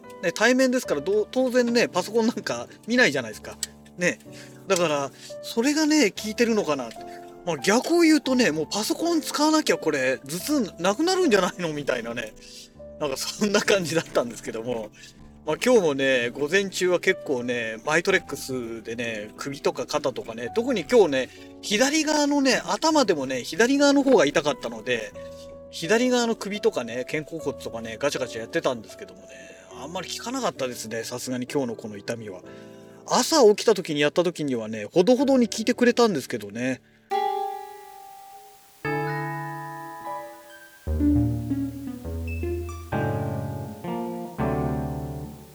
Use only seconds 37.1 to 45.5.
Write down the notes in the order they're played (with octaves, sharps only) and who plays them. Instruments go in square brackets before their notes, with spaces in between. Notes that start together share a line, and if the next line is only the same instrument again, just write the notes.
[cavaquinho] G4 G#4
[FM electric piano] D3 [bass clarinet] E4 [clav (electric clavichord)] A4 [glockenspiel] G#5 D#6 G#6
[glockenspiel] F#6 A6 A#6
[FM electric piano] D5 G#5 B5
[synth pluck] G6
D#2
D4
A#2
C#4
B3
E2
E7
F4
D6
[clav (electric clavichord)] F#2 A2 C#3 G#3 D4 G5
F3 A#3
D2 C3 F#3 A3 C4 D5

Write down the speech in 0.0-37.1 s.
ね、対面ですからど、当然ね、パソコンなんか見ないじゃないですか。ね。だから、それがね、効いてるのかな。まあ、逆を言うとね、もうパソコン使わなきゃこれ、頭痛なくなるんじゃないの？みたいなね。なんかそんな感じだったんですけども。まあ、今日もね、午前中は結構ね、マイトレックスでね、首とか肩とかね、特に今日ね、左側のね、頭でもね、左側の方が痛かったので、左側の首とかね、肩甲骨とかね、ガチャガチャやってたんですけどもね、あんまり効かなかったですね、さすがに今日のこの痛みは。朝起きた時にやった時にはね、ほどほどに効いてくれたんですけどね。